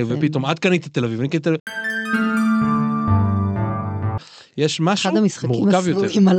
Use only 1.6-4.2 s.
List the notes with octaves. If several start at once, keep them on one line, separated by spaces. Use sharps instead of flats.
A3 G6
A6
G6
D#6
A3 F6
D6
D3
G2
A2
A2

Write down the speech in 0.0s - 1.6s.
ופתאום את קנית תל אביב